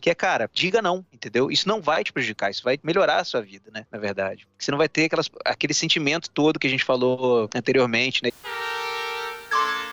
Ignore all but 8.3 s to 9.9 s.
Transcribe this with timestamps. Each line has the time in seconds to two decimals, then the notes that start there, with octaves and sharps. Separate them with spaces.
8.45 G4 A4 A#4
9.51 A#3 D4 A4 C6 D6 G#6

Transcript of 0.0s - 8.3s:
Que é, cara, diga não, entendeu? Isso não vai te prejudicar, isso vai melhorar a sua vida, né? Na verdade. Você não vai ter aquelas, aquele sentimento todo que a gente falou anteriormente, né?